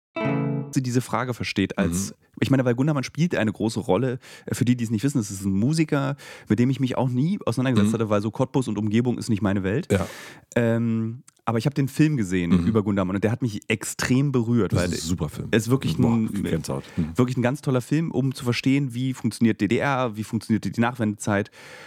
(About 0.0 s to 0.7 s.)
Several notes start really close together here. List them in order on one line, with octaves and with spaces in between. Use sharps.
E4 A3 C#3 E3